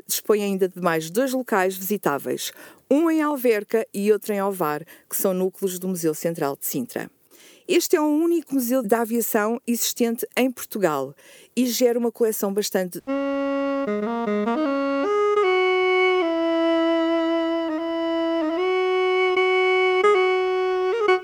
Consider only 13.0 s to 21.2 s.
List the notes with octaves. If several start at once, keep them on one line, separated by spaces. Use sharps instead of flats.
C#4
G#3
G#3
A#3
G#3
A#3
D#4
C#4
G#4
G#4
F#4
E4
D#4
E4
D#4
E4
F#4
F#4
G#4
F#4
A#4
G#4
F#4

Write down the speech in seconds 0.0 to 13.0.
dispõe ainda de mais dois locais visitáveis, um em Alverca e outro em Alvar, que são núcleos do Museu Central de Sintra. Este é o único museu de aviação existente em Portugal e gera uma coleção bastante